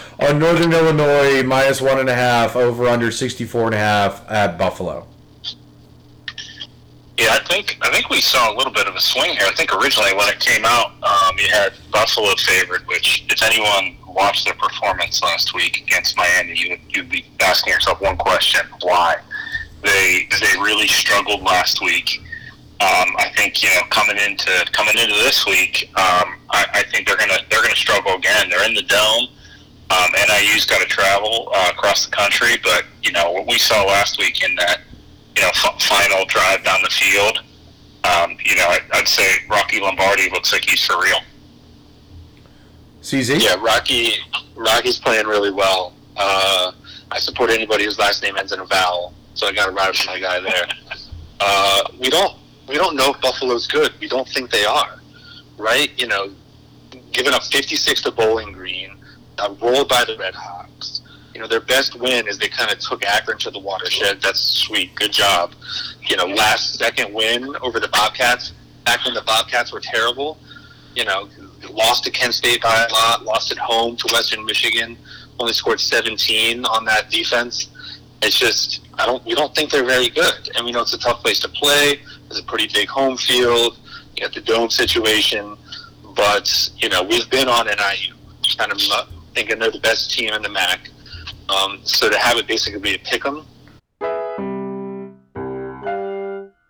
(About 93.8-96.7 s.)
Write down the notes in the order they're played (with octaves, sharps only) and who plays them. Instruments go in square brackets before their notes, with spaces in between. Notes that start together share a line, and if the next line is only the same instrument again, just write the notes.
[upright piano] G#4 B4 E5
C3 G3
[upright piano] C2 [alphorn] G3
[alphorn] G3 [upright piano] F5 F#6